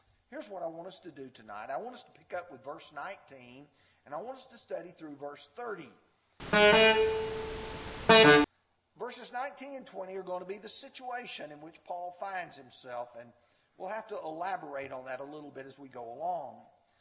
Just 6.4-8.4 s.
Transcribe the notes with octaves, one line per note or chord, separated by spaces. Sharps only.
G#3
A3
A3
D3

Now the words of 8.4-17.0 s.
Verses 19 and 20 are going to be the situation in which Paul finds himself, and we'll have to elaborate on that a little bit as we go along.